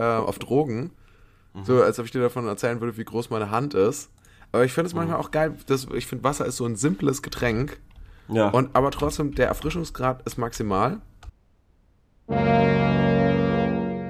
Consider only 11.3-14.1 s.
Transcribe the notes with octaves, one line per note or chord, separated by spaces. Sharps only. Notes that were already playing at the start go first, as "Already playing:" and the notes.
C#2 F#2 A#3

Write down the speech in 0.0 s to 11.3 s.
auf Drogen. Mhm. So, als ob ich dir davon erzählen würde, wie groß meine Hand ist. Aber ich finde es Mhm. manchmal auch geil, dass, ich finde Wasser ist so ein simples Getränk. Ja. Und aber trotzdem, der Erfrischungsgrad ist maximal.